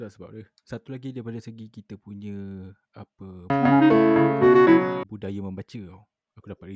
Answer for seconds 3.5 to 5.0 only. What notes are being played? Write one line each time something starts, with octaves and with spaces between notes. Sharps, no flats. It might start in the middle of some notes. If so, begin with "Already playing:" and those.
Already playing: C#3
C#3 B3
C#4
D#4
A3 E4
C#3
B2 F#4
F#4
F#3 E4